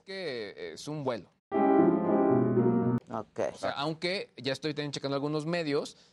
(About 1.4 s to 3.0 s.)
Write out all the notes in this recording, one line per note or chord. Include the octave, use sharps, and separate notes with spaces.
G#3 C#4 E4 G4
F3
G#3 C#4 E4 G4
B2
F#3 A#3
B2